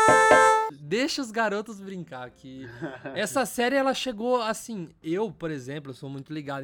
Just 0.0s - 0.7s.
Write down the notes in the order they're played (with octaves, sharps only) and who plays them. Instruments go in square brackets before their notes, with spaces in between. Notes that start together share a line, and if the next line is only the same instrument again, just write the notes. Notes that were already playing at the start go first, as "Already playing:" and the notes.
Already playing: [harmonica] A4
[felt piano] C5
C5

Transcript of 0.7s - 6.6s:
deixa os garotos brincar que essa série ela chegou assim, eu, por exemplo, sou muito ligado